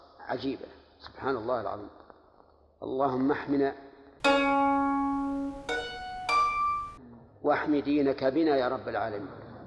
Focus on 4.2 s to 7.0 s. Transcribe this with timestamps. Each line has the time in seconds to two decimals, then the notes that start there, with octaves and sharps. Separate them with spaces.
4.24 C#4
5.69 F#5
6.29 D6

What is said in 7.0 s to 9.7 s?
واحم دينك بنا يا رب العالمين.